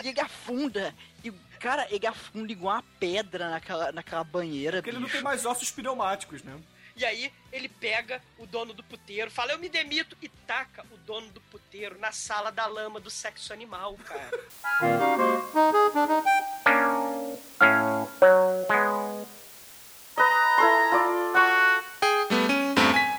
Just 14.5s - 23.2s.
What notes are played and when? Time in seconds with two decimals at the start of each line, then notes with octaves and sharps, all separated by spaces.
14.64 G#5 B5 F6
14.81 G2 A#2 D#3 A#3 C4 F4
14.99 G3 C#4 D#4 F#4 G4 F5
15.17 F3 G#3 A#3 F#4 G4 C5
15.55 D#4
15.73 G#4
15.95 D4
16.08 D#4
16.26 G5
16.66 A#3 C#4 D4
17.61 A2 C#4 F5 F6
18.22 F#3 C#5
18.69 G#3 B3
20.18 B4 D#5 A#5
20.58 E4 A4 C6
20.92 F4 D5
21.34 F#4 F#5 C#6
22.02 G#4 G5
22.30 G3 A3 B3
22.49 C#4 D#7
22.76 E2 G2 A3 C4
22.94 G#5 B6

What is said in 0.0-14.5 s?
e ele afunda. E, cara, ele afunda igual uma pedra naquela, naquela banheira. Porque ele não bicho. tem mais ossos pneumáticos, né? E aí ele pega o dono do puteiro, fala, eu me demito, e taca o dono do puteiro na sala da lama do sexo animal, cara.